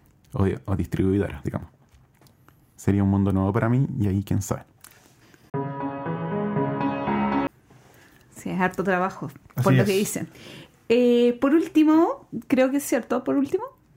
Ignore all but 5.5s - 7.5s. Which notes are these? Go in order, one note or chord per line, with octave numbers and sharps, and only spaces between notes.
C#3
C#4
E3
G#3
C#3
C#4
C#2
C#4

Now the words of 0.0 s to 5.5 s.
o, o distribuidoras, digamos. Sería un mundo nuevo para mí y ahí quién sabe.